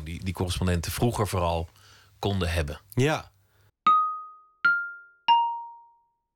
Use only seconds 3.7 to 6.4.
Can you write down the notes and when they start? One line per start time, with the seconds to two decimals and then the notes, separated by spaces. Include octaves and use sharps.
3.87 D#6
4.65 F6
5.28 A#5